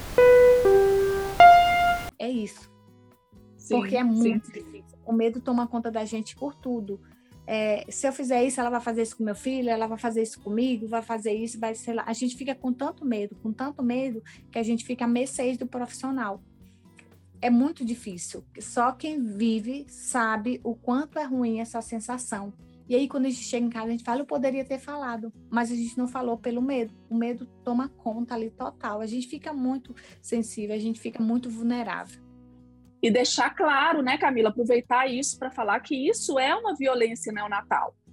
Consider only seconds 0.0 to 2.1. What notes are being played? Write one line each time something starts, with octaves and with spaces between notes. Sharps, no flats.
B4
G4
F5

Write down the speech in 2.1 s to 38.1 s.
É isso. Sim, Porque é muito sim. difícil. O medo toma conta da gente por tudo é, se eu fizer isso, ela vai fazer isso com meu filho, ela vai fazer isso comigo, vai fazer isso, vai ser lá. A gente fica com tanto medo, com tanto medo, que a gente fica mercês do profissional. É muito difícil. Só quem vive sabe o quanto é ruim essa sensação. E aí, quando a gente chega em casa, a gente fala, eu poderia ter falado, mas a gente não falou pelo medo. O medo toma conta ali total. A gente fica muito sensível, a gente fica muito vulnerável e deixar claro, né, Camila, aproveitar isso para falar que isso é uma violência neonatal.